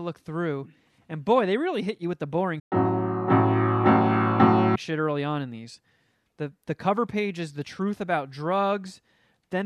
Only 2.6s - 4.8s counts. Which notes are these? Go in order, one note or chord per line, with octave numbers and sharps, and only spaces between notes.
A1 A2 F#3
A1 A2 F#3
A1 A2 F#3
A1 A2 F#3